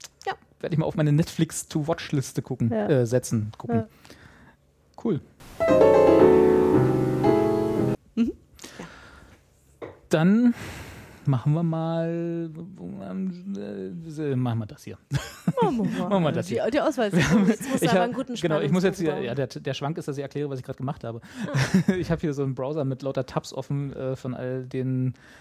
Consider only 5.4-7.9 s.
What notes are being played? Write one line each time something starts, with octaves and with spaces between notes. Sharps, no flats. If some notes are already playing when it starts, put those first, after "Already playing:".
E5
F#2 D#3 F#3 C5 D#5
A4 C#5
G#4 C5
E4 G#4
E2 D#3 F#3 A3 C#4 F#4 A4
C2 C3 D#3 F#3
A2 F#3 A3 E4 G#4
C3 E3 G#3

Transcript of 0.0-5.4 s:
Ja. werde ich mal auf meine Netflix-to-Watch-Liste gucken, Ja. äh, setzen, gucken. Ja. Cool.